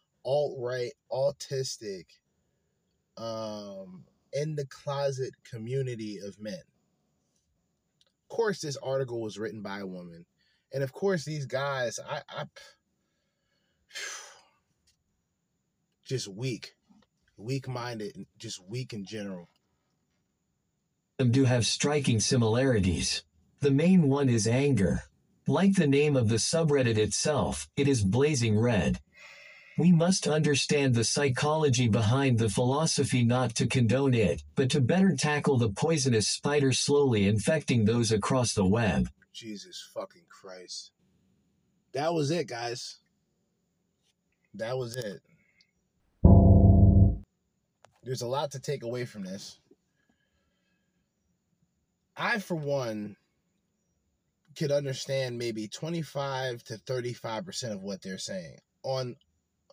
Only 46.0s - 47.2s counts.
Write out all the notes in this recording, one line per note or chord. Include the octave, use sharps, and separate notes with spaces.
G#1 E2 G2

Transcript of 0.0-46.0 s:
alt right, autistic, um, in the closet community of men. Of course, this article was written by a woman. And of course, these guys, I, I just weak, weak minded, just weak in general. Them do have striking similarities. The main one is anger. Like the name of the subreddit itself, it is blazing red. We must understand the psychology behind the philosophy not to condone it, but to better tackle the poisonous spider slowly infecting those across the web. Jesus fucking Christ. That was it, guys. That was it.